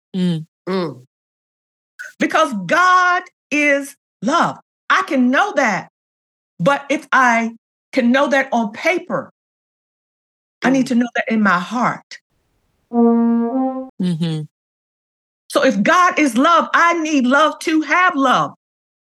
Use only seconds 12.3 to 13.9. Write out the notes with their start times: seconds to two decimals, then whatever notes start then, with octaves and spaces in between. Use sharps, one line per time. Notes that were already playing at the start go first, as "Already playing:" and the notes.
12.93 A#3
13.50 C4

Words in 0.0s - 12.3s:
mm, Mm. because God is love. I can know that. But if I can know that on paper, I need to know that in my heart.